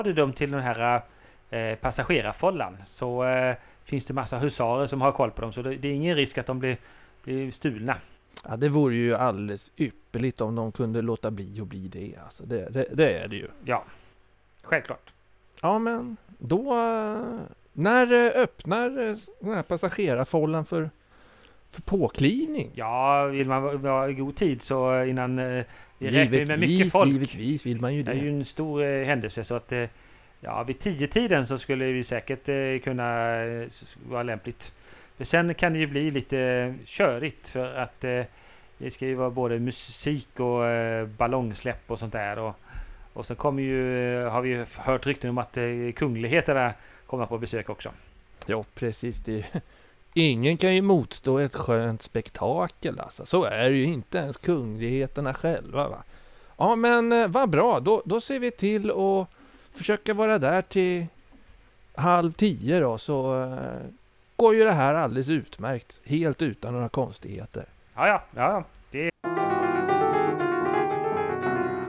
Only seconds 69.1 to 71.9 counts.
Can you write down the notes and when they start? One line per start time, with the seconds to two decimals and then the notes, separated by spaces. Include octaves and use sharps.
69.24 E3 F4
69.37 G#2 G4
69.50 F#4
69.58 E3 F4
69.75 G2 F#4
69.89 D#3 G4
70.01 A4
70.09 D#3 G#4
70.27 D#3 F#4
70.40 D#3 F4
70.52 F#4
70.61 D#2 G4
70.73 G#4
70.77 D#3 G4
70.91 D#3 G#4
71.04 A4
71.12 F#2 G#4
71.29 B2 F#4
71.42 C2 F#4
71.55 F4
71.67 F4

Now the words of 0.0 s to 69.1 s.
du dem till den här eh, passagerarfållan så eh, finns det massa husarer som har koll på dem. Så det, det är ingen risk att de blir, blir stulna. Ja, det vore ju alldeles ypperligt om de kunde låta bli att bli det. Alltså, det, det, det är det ju. Ja, självklart. Ja, men då... eh, När eh, öppnar eh, den här passagerarfållan för, för påklivning? Ja, vill man vara i god tid så innan... Räknar ju med mycket folk. Givetvis vill man ju Det det. är ju en stor eh, händelse så att... Eh, ja, vid tio tiden så skulle vi säkert eh, kunna vara lämpligt. För sen kan det ju bli lite körigt för att eh, det ska ju vara både musik och eh, ballongsläpp och sånt där. Och, och så kommer ju, eh, har vi ju hört rykten om att eh, kungligheterna kommer på besök också. Ja, precis. Det, ingen kan ju motstå ett skönt spektakel alltså. Så är det ju inte ens kungligheterna själva va. Ja men eh, vad bra, då, då ser vi till att försöka vara där till halv tio då så eh, går ju det här alldeles utmärkt. Helt utan några konstigheter. Ja, ja, ja. Det,